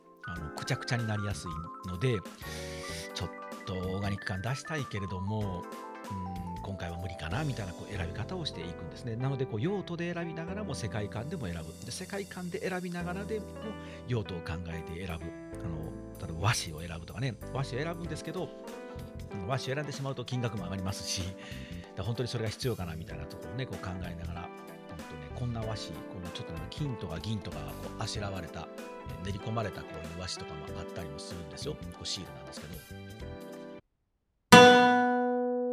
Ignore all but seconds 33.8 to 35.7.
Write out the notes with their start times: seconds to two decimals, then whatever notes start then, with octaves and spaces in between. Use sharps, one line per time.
34.52 B3